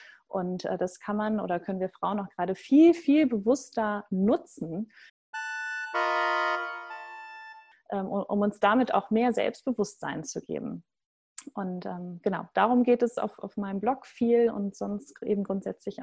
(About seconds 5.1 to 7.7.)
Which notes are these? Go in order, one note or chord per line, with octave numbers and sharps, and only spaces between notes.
A5 F#6
F4 A#4 D#5 B5 C#6
A5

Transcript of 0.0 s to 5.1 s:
Und äh, das kann man oder können wir Frauen auch gerade viel, viel bewusster nutzen,